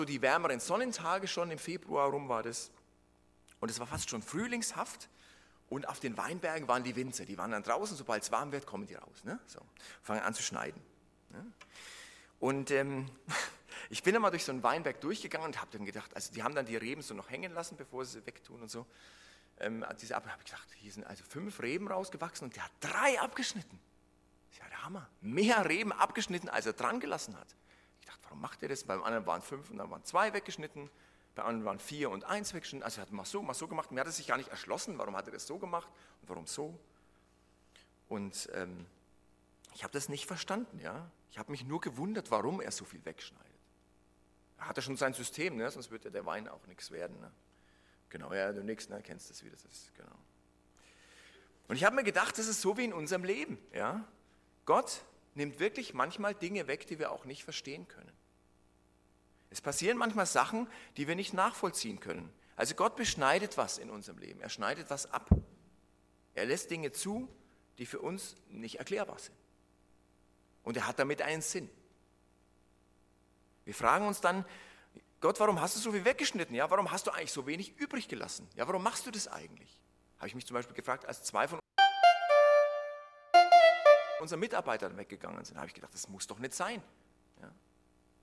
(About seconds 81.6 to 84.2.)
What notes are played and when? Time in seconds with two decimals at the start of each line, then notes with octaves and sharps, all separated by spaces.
81.78 G5
82.03 F5
82.30 D5
83.34 F5
83.52 F5
83.60 E5
83.85 D5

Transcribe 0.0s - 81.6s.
die wärmeren Sonnentage schon. Im Februar rum war das. Und es war fast schon frühlingshaft. Und auf den Weinbergen waren die Winzer. Die waren dann draußen. Sobald es warm wird, kommen die raus. Ne? So, fangen an zu schneiden. Ne? Und ähm, ich bin mal durch so einen Weinberg durchgegangen und habe dann gedacht, also die haben dann die Reben so noch hängen lassen, bevor sie sie wegtun und so. Ähm, diese habe ich gedacht, hier sind also fünf Reben rausgewachsen und der hat drei abgeschnitten. Das ist ja der Hammer. Mehr Reben abgeschnitten, als er dran gelassen hat. Ich dachte, warum macht er das? Beim anderen waren fünf und dann waren zwei weggeschnitten. Bei anderen waren vier und eins weggeschnitten. Also er hat mal so, mal so gemacht. Mir hat es sich gar nicht erschlossen, warum hat er das so gemacht und warum so. Und ähm, ich habe das nicht verstanden, ja. Ich habe mich nur gewundert, warum er so viel wegschneidet. Er hatte schon sein System, ne? sonst würde der Wein auch nichts werden. Ne? Genau, ja, du nix, ne? kennst das, wie das ist. Genau. Und ich habe mir gedacht, das ist so wie in unserem Leben. Ja? Gott nimmt wirklich manchmal Dinge weg, die wir auch nicht verstehen können. Es passieren manchmal Sachen, die wir nicht nachvollziehen können. Also Gott beschneidet was in unserem Leben. Er schneidet was ab. Er lässt Dinge zu, die für uns nicht erklärbar sind. Und er hat damit einen Sinn. Wir fragen uns dann, Gott, warum hast du so viel weggeschnitten? Ja, warum hast du eigentlich so wenig übrig gelassen? Ja, warum machst du das eigentlich? Habe ich mich zum Beispiel gefragt, als zwei von